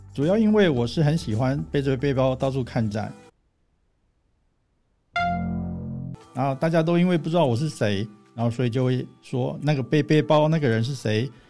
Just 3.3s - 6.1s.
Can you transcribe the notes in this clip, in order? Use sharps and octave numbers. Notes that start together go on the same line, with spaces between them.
F1 F5